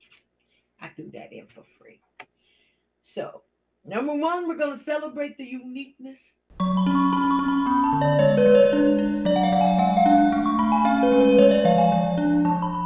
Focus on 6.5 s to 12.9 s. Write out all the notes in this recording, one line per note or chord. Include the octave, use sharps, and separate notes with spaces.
F#3 C#6
B5
C#4
C#6
C#4 B5
C#6
C#4
B5
B3 B5
A5
D3
D5
G#3 C#5
B4
G#3
C#5
D4
D4
F#3 D5
F#5
F5
F#3
G#5
G#3 F#5
F5
D4
A3
C#6
A3 B5
G#5
C#4 F5
B4
G#3
B4
G#3 C#5
D5
F3 F5
G#5
F3
D4
F3 A5
B5